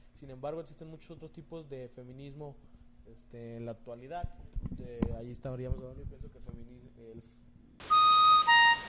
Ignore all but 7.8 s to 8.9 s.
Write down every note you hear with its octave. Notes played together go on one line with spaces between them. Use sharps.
D#6
A#5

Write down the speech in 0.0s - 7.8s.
Sin embargo, existen muchos otros tipos de feminismo este, en la actualidad. ahí estaríamos hablando, yo pienso que el feminismo, eh,